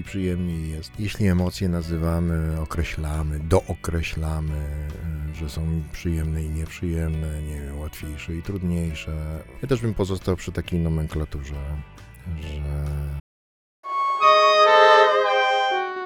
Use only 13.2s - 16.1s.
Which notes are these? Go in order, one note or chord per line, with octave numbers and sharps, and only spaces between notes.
C#6
G#4 D#5 D#6
A4 C5
G5
F#4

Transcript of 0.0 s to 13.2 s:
i przyjemniej jest. Jeśli emocje nazywamy, określamy, dookreślamy, y, że są przyjemne i nieprzyjemne, nie wiem, łatwiejsze i trudniejsze. Ja też bym pozostał przy takiej nomenklaturze, że